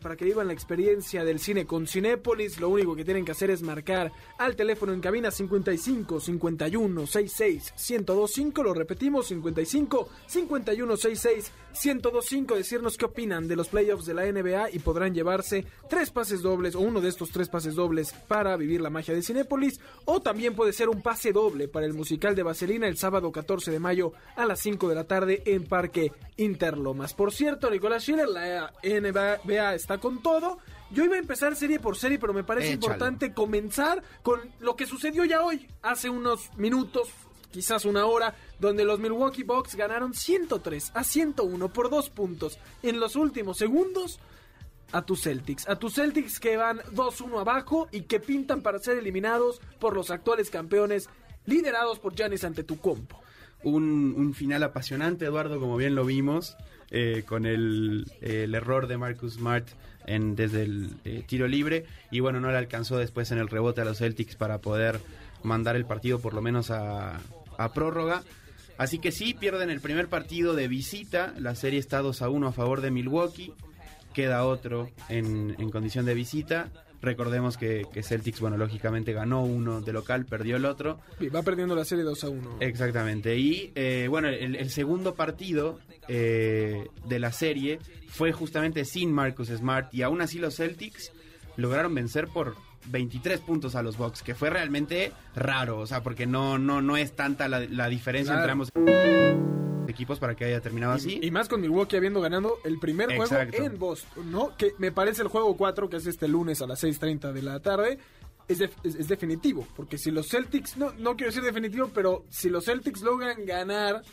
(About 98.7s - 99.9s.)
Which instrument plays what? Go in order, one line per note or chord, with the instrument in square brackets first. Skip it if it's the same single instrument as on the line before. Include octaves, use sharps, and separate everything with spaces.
[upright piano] E3
[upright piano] F#3 [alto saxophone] C#5
[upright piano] E3 [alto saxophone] D5
[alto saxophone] C#5
[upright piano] D3